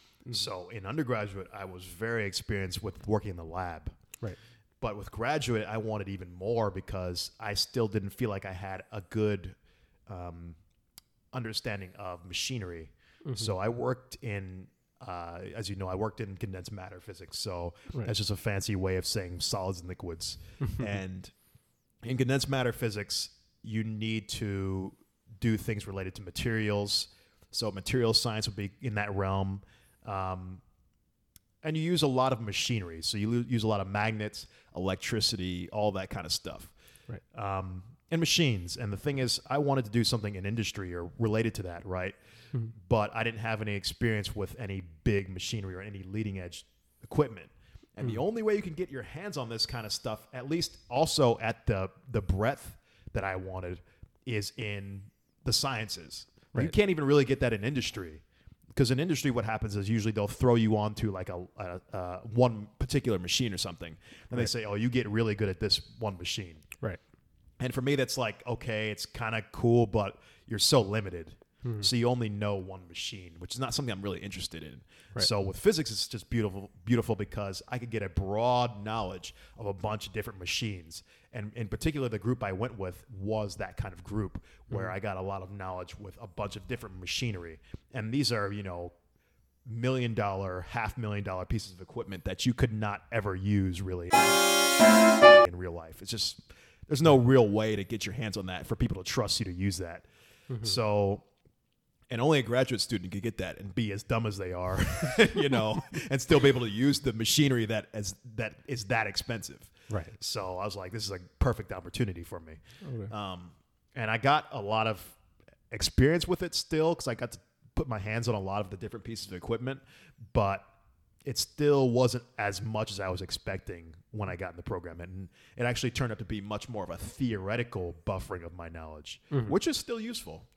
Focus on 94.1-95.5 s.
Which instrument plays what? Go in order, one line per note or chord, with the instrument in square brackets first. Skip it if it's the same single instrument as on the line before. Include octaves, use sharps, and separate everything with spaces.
[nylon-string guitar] G3 G4 G#5 [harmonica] C#4 F4
[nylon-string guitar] A3 C4 E4
[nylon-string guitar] F#4 G#5 [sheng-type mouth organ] D5